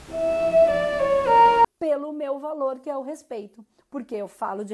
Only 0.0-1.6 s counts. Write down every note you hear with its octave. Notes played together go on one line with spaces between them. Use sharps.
E5
D5
C#5
A#4